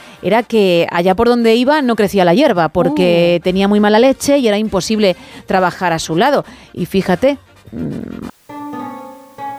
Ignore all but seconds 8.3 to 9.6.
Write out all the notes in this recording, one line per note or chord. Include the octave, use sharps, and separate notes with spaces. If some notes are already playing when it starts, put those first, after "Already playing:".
D4
B3
C#4
C#4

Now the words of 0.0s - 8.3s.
era que allá por donde iba no crecía la hierba porque tenía muy mala leche y era imposible trabajar a su lado. Y fíjate, mm.